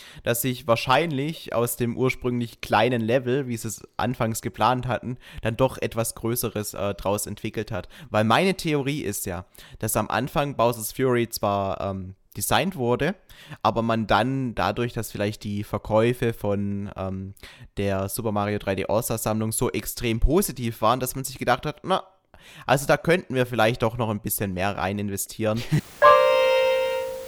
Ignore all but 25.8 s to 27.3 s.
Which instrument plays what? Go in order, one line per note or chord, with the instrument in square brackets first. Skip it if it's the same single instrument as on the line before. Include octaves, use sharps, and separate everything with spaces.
[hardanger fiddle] A#4 C5 [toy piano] D5 C6 D6